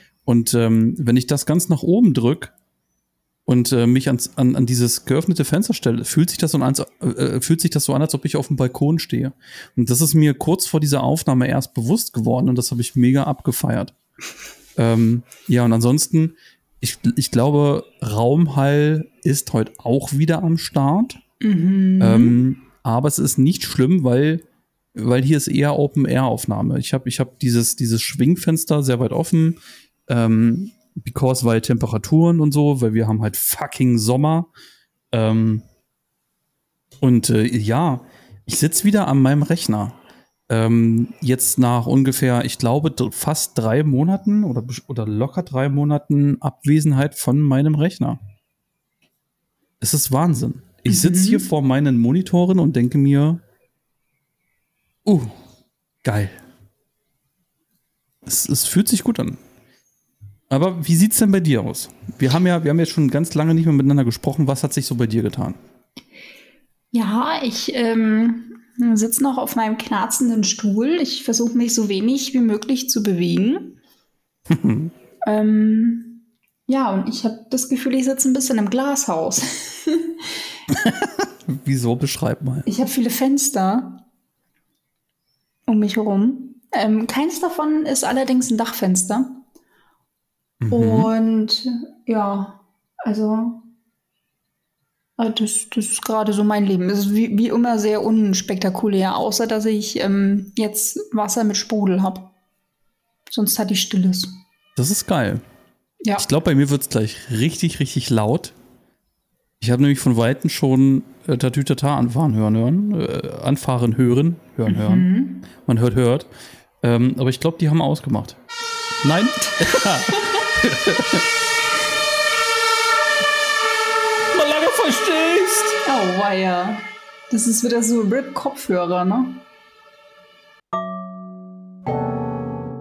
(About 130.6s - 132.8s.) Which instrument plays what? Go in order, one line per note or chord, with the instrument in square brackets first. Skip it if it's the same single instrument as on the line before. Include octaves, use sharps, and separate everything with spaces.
[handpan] F#3 [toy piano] E5 D6
[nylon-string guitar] E2 D#5 [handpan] C3 A4 F#5 [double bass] A#3 C#4 [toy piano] G5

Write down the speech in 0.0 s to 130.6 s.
Und ähm, wenn ich das ganz nach oben drücke und äh, mich ans, an, an dieses geöffnete Fenster stelle, fühlt sich das so an, als, äh, fühlt sich das so an, als ob ich auf dem Balkon stehe. Und das ist mir kurz vor dieser Aufnahme erst bewusst geworden und das habe ich mega abgefeiert. ähm, ja, und ansonsten, ich, ich glaube, Raumhall ist heute auch wieder am Start. Ähm, aber es ist nicht schlimm, weil, weil hier ist eher Open-Air-Aufnahme. Ich habe ich hab dieses, dieses Schwingfenster sehr weit offen, ähm, because weil Temperaturen und so, weil wir haben halt fucking Sommer. Ähm, und äh, ja, ich sitz wieder an meinem Rechner. Ähm, jetzt nach ungefähr, ich glaube, fast drei Monaten oder, oder locker drei Monaten Abwesenheit von meinem Rechner. Es ist Wahnsinn. Ich sitze hier vor meinen Monitoren und denke mir, uh, geil. Es, es fühlt sich gut an. Aber wie sieht's denn bei dir aus? Wir haben ja, wir haben jetzt schon ganz lange nicht mehr miteinander gesprochen. Was hat sich so bei dir getan? Ja, ich ähm, sitze noch auf meinem knarzenden Stuhl. Ich versuche mich so wenig wie möglich zu bewegen. ähm, ja, und ich habe das Gefühl, ich sitze ein bisschen im Glashaus. Wieso? Beschreib mal. Ich habe viele Fenster um mich herum. Ähm, keins davon ist allerdings ein Dachfenster. Und ja, also äh, das, das ist gerade so mein Leben. Es ist wie, wie immer sehr unspektakulär, außer dass ich ähm, jetzt Wasser mit Sprudel habe. Sonst hatte ich Stilles. Das ist geil. Ja. Ich glaube, bei mir wird's gleich richtig, richtig laut. Ich habe nämlich von Weitem schon äh, Tatütata anfahren hören, hören, äh, anfahren hören, hören, hören. Man hört, hört. Ähm, aber ich glaube, die haben ausgemacht. Nein? Mal lange verstehst. Oh, weia. Das ist wieder so RIP-Kopfhörer, ne?